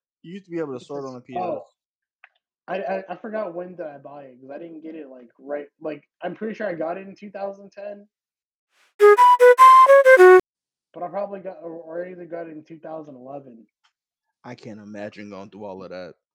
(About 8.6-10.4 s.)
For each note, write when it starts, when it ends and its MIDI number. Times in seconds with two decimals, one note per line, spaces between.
9.01 9.13 68
9.18 9.34 83
9.40 9.52 71
9.58 9.87 84
9.88 10.00 73
10.05 10.17 72
10.18 10.37 66